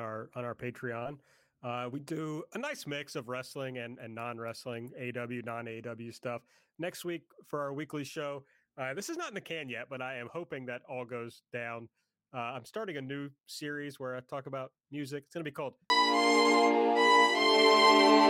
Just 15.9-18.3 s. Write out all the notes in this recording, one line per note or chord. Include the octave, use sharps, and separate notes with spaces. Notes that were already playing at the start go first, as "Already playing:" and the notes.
Already playing: A#3 D4 F4 G#4 B5
C6
B5
A3 D4 G4 C6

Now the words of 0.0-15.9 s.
our on our Patreon. Uh, we do a nice mix of wrestling and, and non wrestling, AW, non AW stuff. Next week for our weekly show, uh, this is not in the can yet, but I am hoping that all goes down. Uh, I'm starting a new series where I talk about music. It's going to be called